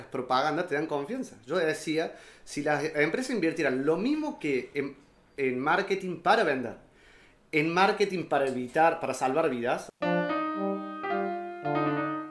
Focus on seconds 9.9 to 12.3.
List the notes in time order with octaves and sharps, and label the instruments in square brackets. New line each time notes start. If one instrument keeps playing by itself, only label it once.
[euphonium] F3 [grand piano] D4
[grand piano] D#4
[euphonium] G3
[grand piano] G4
[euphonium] G3 [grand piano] F4
[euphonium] D3 [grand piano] F4
[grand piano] D#4
D4
D#4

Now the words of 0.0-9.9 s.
propagandas te dan confianza. Yo decía, si las empresas invirtieran lo mismo que en, marketing para vender, en marketing para evitar, para salvar vidas,